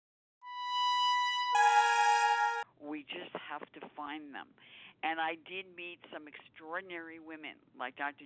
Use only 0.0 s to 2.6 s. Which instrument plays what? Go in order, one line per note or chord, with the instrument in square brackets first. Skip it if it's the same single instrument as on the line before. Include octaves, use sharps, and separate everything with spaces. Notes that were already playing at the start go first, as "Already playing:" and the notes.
[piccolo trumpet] B5
[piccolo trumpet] A#4 [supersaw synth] G#5